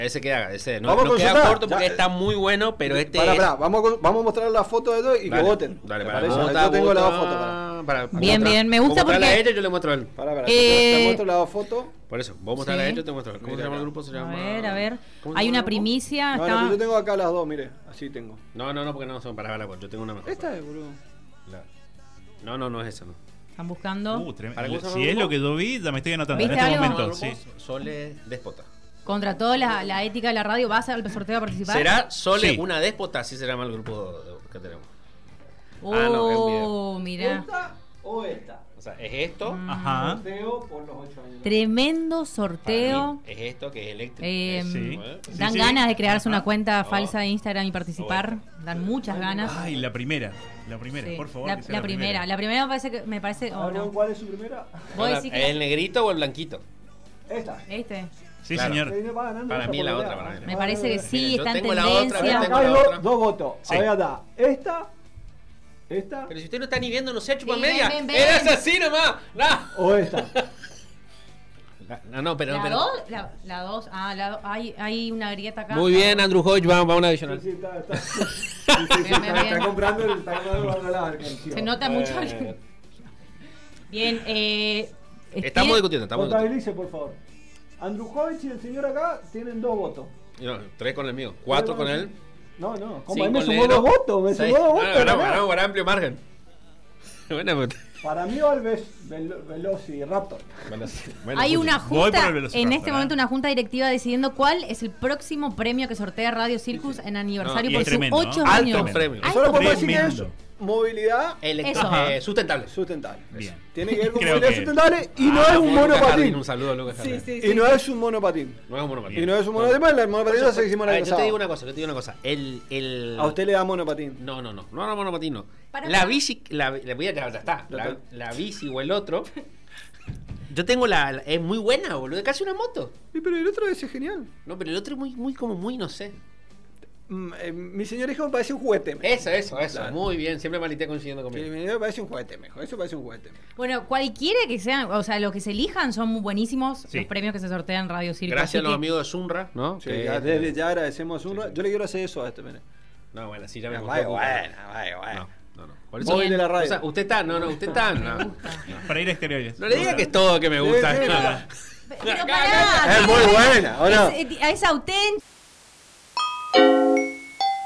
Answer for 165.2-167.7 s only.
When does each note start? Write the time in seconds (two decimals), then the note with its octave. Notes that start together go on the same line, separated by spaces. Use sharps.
166.17 B5 D#6
166.54 C#4 E4 G#4 C5 F#5
166.97 C#7
167.41 G5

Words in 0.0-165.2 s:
Ese queda, ese no, Vamos a no queda consultar, corto porque ya, está muy bueno, pero este... Pará, vamos, a, vamos a mostrar la foto de todo y Dale, que voten. Dale, ¿Te para, vamos Yo tengo la foto. Para- para Bien, mostrar- bien, me gusta porque- a ella, yo le muestro a él. Pará, pará. Eh, Te muestro la foto. Por eso, vos mostrarle Sí. a ella, yo te muestro. ¿Cómo se llama el grupo? Se A ver, a ver. ¿Cómo se Hay una primicia. No, yo tengo acá las dos, mire. Así tengo. No, no, no, porque no son para verla, yo tengo una mejor. Esta es, boludo. La- No, no, no es esa, no. Están buscando. Uh, tremendo. ¿Para Si es lo que yo vi, ya me estoy anotando en ¿Viste este algo? momento. Sí. Sole Déspota. Contra toda la, la ética de la radio, ¿vas al sorteo a participar? ¿Será Sole Sí. una déspota? Así se llama el grupo que tenemos. Oh, Ah, no, es un video. mirá. ¿Esta o esta? O sea, es esto. Mm. Ajá. Sorteo por los 8 años. Tremendo para sorteo. mí, Es esto que es eléctrico. Eh, Sí. Dan sí. ganas de crearse una cuenta Oh. falsa de Instagram y participar. Dan muchas ganas. Ay, la primera. La primera, Sí. por favor. La, que sea la primera. La primera me parece que. Me parece oh, no. ¿Cuál es su primera? Que- ¿El negrito o el blanquito? Esta. Este. Sí, Claro. señor. Para mí la otra, allá. para mí. Me Ah, parece que ah, sí, Miren, yo está en tengo la otra, tendencia. tengo la dos, otra. dos votos. Sí. Ahí está. Esta. Esta. Pero si usted no está ni viendo, no sé, chupa Sí, media. ven, ven, así nomás. No. O esta. No, no, pero. La pero- 2, la, la dos, ah, la do- hay, hay una grieta acá. Muy bien, Andrew Hodge, vamos, a una adicional. Sí, sí, está, está. Sí, sí, sí, Bien, está, bien. está comprando el, el el. Se nota mucho. Eh. Bien, eh. Estamos discutiendo, estamos discutiendo. Contabilice, por favor. Andrew Hoyt y el señor acá tienen dos votos. No, tres con el mío, cuatro con él. No, no. ¿Cómo? cinco Ahí me sumó dos votos. Me sumó dos votos. ganamos, por amplio margen. Buena puta. Para mí, Alves, Vel Velociraptor. Sí, bueno, Hay una Voy por junta, en este ¿eh? momento una junta directiva decidiendo cuál es el próximo premio que sortea Radio Circus en aniversario No, por sus tremendo, ocho ¿no? años. Alto premio. Alto Solo podemos decir que es Tremendo. Movilidad eh, sustentable. sustentable. Bien. Tiene que ver con Creo movilidad que- sustentable y no Ah, es un Lucas Jardín, monopatín. Un saludo a Lucas Jardín. Y no es un monopatín. No es un monopatín. Y no es un monopatín, porque el monopatín ya se hicimos A el año yo te digo una cosa, yo te digo una cosa. El, el... A usted le da monopatín. No, no, no. No, no, monopatín no. Para- la bici, la, la, voy a- ya, está. Ya La, está. la bici o el otro. Yo tengo la, la- Es muy buena, boludo. Es casi una moto. Sí, pero el otro es genial. No, pero el otro es muy, muy, como muy, no sé. Mm, eh, mi señor hijo me parece un juguete. Eso, eso, eso. Claro. Muy bien. Siempre Malité coincidiendo Sí, conmigo. mi señor me parece un juguete mejor. Eso parece un juguete. Bueno, cualquiera que sean, o sea, los que se elijan son muy buenísimos Sí. los premios que se sortean en Radio Circus. Gracias a los que- amigos de Sunra, ¿no? Sí, Que- ya, desde ya agradecemos Sí, sí. Yo le quiero hacer eso a este, mene. No, bueno, sí, ya me Ah, vaya, ocuparlo. buena, vaya, buena. No, no, no. Por Móvil eso, de la radio. o sea, usted está, no, no, usted está. No, Para ir a exteriores. no le diga que es todo que me gusta. Sí, sí, Pero Acá, pará, Es muy buena, ¿o no? Es, es auténtico.